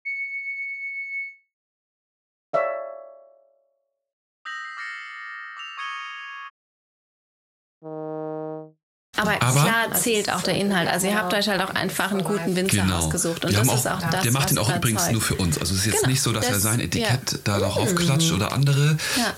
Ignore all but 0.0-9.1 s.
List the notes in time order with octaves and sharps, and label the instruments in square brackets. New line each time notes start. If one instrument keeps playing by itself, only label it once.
[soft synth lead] C#7
[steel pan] C#5 D5 E5 F5
[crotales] D#6 E6 G6 A#6 B6 F#7
C7
D6 F6 A6 A#6 C7 C#7
D6 E6 F7
C#6 D#6 G#6 C#7 D#7 G7
[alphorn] D#3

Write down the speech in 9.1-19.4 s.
Aber, Aber- klar zählt auch der Inhalt. Also ihr habt euch halt auch einfach einen guten Winzer Genau. ausgesucht. Und Wir das haben ist auch das, der macht was den auch übrigens nur für uns. Also es ist jetzt Genau. nicht so, dass er Das- sein Etikett ja. da noch aufklatscht oder andere. Ja.